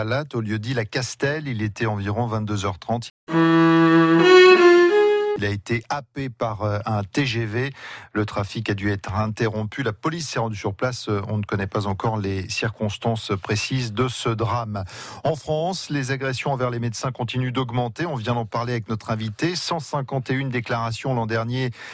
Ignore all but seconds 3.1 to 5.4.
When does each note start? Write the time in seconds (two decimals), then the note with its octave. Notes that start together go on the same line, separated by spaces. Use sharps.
3.30 E3
4.22 F#4
4.58 F4
4.92 G#4